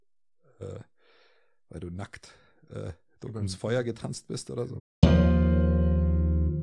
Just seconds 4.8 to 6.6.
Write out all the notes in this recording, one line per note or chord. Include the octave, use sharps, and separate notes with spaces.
D#2 F3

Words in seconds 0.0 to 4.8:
äh, weil du nackt äh, den- Feuer getanzt bist oder so.